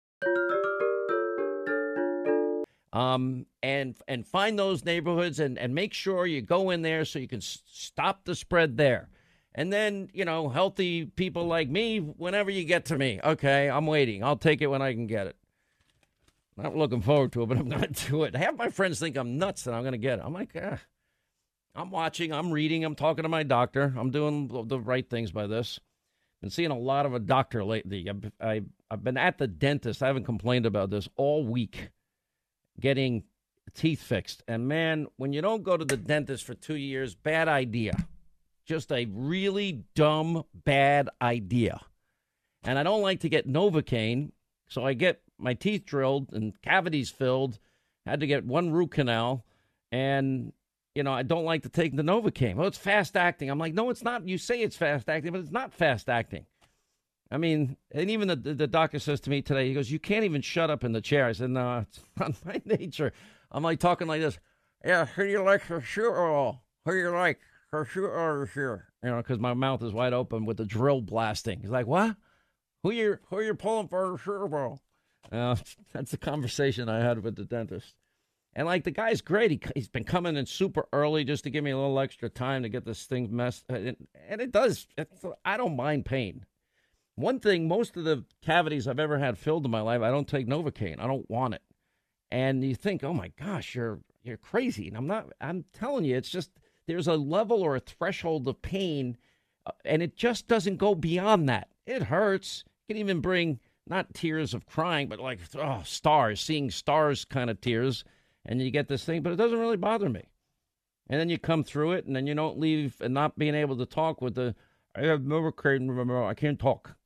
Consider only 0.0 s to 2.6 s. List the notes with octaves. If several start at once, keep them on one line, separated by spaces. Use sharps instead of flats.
F4 C#5 G6
F6
G4 D5 E6
D6 F6
G4 A#4 D5
F4 A4 C#5 E6 G6
D4 G4 A#4 C#5
D4 A4 C#5 F6 A6
D4 F4 C#5
D4 F4 A4 D5